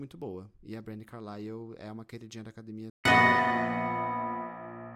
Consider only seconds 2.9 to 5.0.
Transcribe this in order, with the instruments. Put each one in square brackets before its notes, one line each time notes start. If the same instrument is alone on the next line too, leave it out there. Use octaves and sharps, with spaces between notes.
[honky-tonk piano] A#1 A6 [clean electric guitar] B3 [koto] F#4 D#5 F#5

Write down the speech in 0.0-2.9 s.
muito boa. E a Brandy Carlisle é uma queridinha da academia